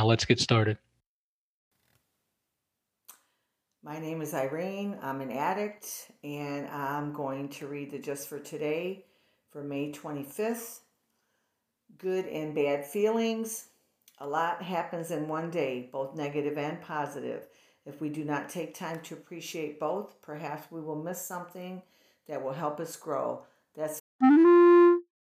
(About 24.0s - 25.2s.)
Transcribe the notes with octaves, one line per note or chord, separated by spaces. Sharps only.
C4
D4
E4
F4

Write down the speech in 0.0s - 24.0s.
let's get started. My name is Irene. I'm an addict, and I'm going to read the Just for Today for May 25th. Good and bad feelings. A lot happens in one day, both negative and positive. If we do not take time to appreciate both, perhaps we will miss something that will help us grow. That's